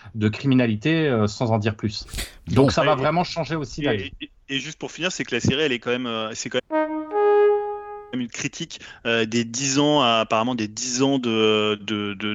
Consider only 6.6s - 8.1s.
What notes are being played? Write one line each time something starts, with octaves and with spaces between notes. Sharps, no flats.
D#4
G#4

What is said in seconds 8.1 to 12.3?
même une critique euh, des 10 ans, à- apparemment des 10 ans de, de, de,